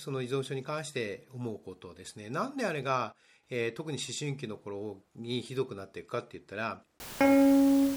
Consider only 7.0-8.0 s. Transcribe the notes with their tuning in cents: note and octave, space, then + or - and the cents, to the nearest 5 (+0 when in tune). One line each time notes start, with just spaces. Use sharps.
C#4 -10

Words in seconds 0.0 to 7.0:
その依存症に関して思うことですね。なんであれがえー、特に思春期の頃にひどくなっていくかって言ったら、